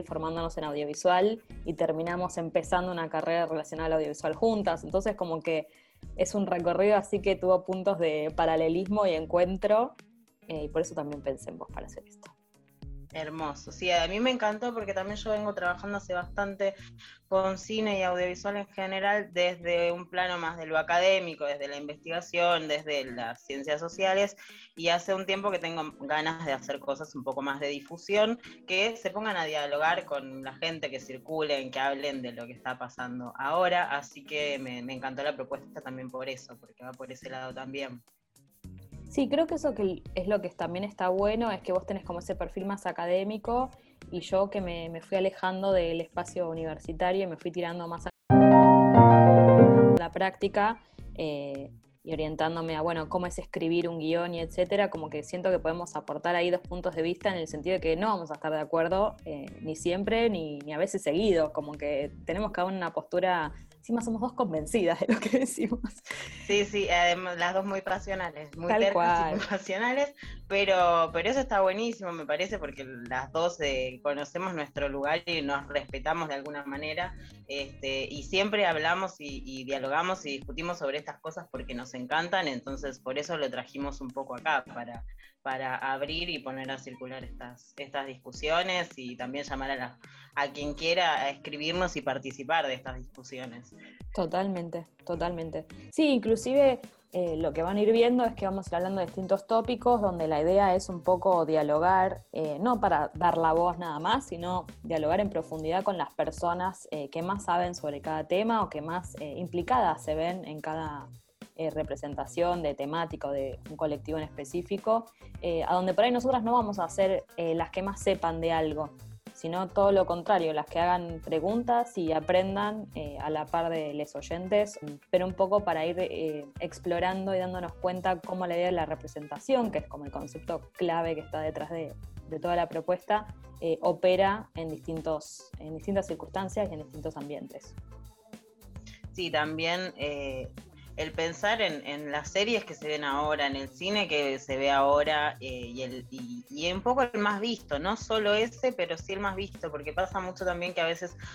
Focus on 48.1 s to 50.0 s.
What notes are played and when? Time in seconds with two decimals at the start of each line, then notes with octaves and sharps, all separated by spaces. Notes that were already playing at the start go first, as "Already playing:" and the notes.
48.30 C3 G3 C4 D#5 G5
48.41 D#5 G5
48.51 F5 A#5
48.62 F5 A#5
48.94 A#2 A#3 F5 A#5
49.10 D#5 G5
49.27 C5 F5
49.37 C5
49.48 C5
49.58 C3 G3 A#3 A#4
49.77 A#4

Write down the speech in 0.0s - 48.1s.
formándonos en audiovisual y terminamos empezando una carrera relacionada al audiovisual juntas. Entonces como que es un recorrido así que tuvo puntos de paralelismo y encuentro eh, y por eso también pensé en vos para hacer esto. Hermoso, sí, a mí me encantó porque también yo vengo trabajando hace bastante con cine y audiovisual en general desde un plano más de lo académico, desde la investigación, desde las ciencias sociales. Y hace un tiempo que tengo ganas de hacer cosas un poco más de difusión, que se pongan a dialogar con la gente, que circulen, que hablen de lo que está pasando ahora, así que me, me encantó la propuesta también por eso, porque va por ese lado también. Sí, creo que eso que es lo que también está bueno, es que vos tenés como ese perfil más académico y yo que me, fui alejando del espacio universitario y me fui tirando más a